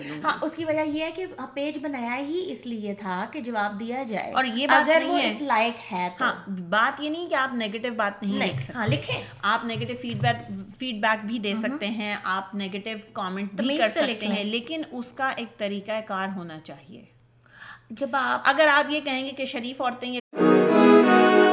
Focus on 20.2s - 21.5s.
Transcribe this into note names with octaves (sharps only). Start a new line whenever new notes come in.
D#3 F#3 B3 D#4 G#4
G#3 B3 E4 G#4
D#3 G#3 D#4 F#4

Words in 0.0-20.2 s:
دوں ہاں اس کی وجہ یہ ہے کہ پیج بنایا ہی اس لیے تھا کہ جواب دیا جائے۔ اور یہ بات اگر وہ اس لائق ہے ہاں بات یہ نہیں کہ آپ نیگیٹو بات نہیں لکھ سکتے۔ ہاں لکھیں۔ آپ negative feed back feed back بھی دے سکتے ہیں۔ آپ نیگیٹو کامنٹ بھی کر سکتے ہیں لیکن اس کا ایک طریقہ کار ہونا چاہیے۔ جب آپ اگر آپ یہ کہیں گے کہ شریف عورتیں یہ